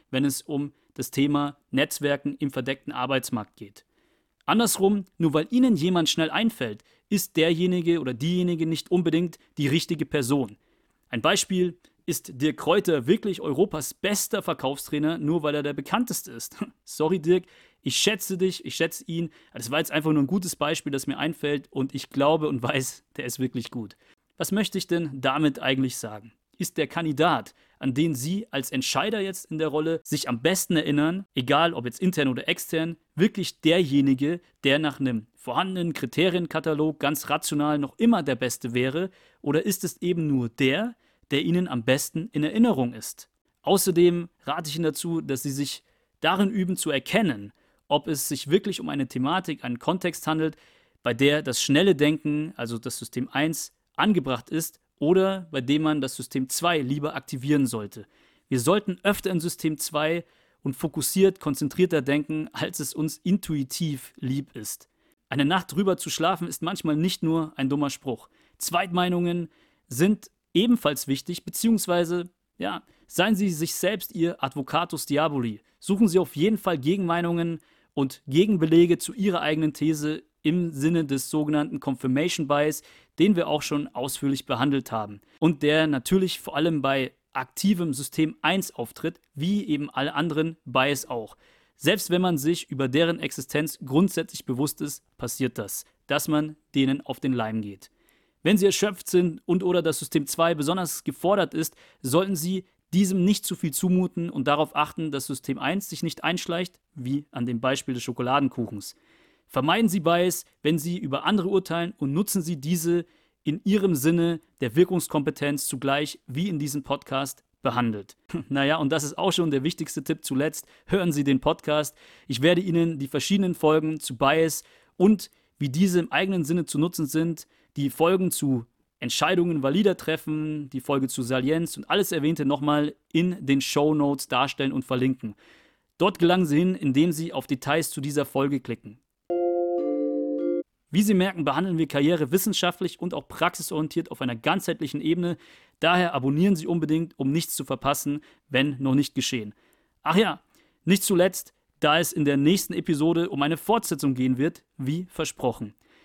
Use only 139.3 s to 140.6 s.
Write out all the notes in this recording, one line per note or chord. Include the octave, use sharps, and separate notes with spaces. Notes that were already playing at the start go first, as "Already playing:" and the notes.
Already playing: F4 C5 F5
D4 A4 C5
D4 F4 C5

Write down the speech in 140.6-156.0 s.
Wie Sie merken, behandeln wir Karriere wissenschaftlich und auch praxisorientiert auf einer ganzheitlichen Ebene. Daher abonnieren Sie unbedingt, um nichts zu verpassen, wenn noch nicht geschehen. Ach ja, nicht zuletzt, da es in der nächsten Episode um eine Fortsetzung gehen wird, wie versprochen.